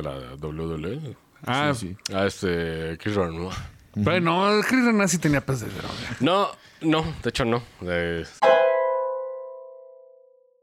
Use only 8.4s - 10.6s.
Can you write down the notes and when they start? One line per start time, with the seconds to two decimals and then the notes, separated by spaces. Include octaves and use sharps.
8.42 B4 C5 E5 G#5 B5 C6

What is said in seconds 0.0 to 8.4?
la WWE. Ah, Sí, A este Chris Benoit. bueno, Chris Renassi tenía pedos de droga. No, no, de hecho no.